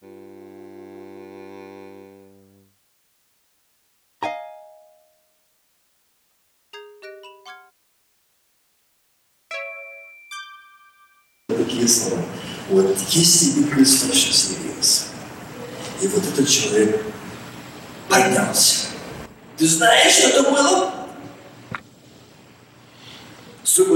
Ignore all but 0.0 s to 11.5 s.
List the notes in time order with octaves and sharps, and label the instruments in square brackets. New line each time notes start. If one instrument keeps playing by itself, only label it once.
[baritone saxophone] G2 [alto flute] F4
[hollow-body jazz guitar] D#5 F5 G#5 A#5
[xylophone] G#4 A#5 D#6 G6 G#6 C7
G4 D#5 F#6 A#6 D7
B5 E7 F7
F#5 C6 D6 F6 G#6 C#7
[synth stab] C#5 E5 [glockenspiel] D7
[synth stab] D6 G6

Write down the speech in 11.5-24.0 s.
такие слова. Вот если бы Христос сейчас явился, и вот этот человек поднялся. Ты знаешь, что это было? Сколько